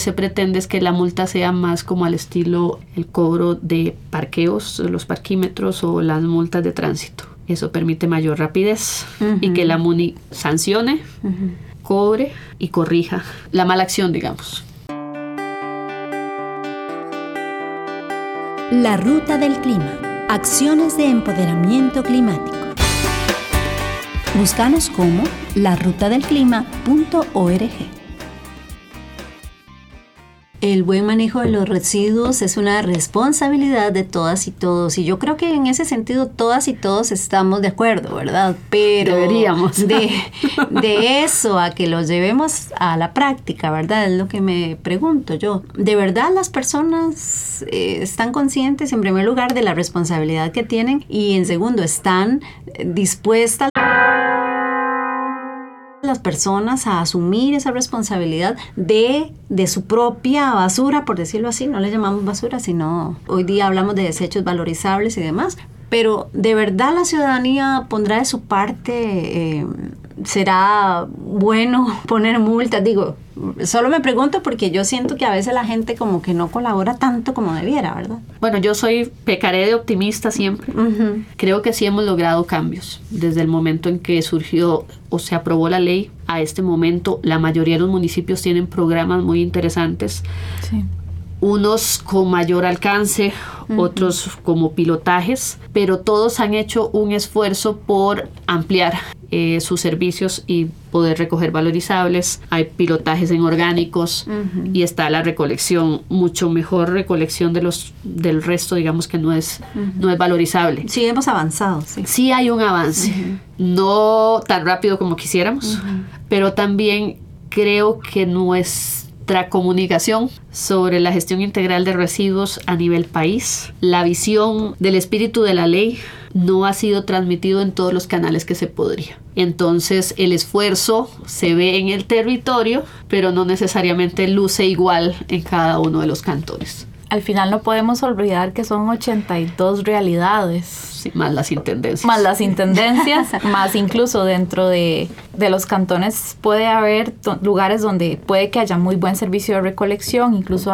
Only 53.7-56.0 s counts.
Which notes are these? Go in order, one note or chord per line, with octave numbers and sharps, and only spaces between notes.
C4 G#4 B4 F#5 G6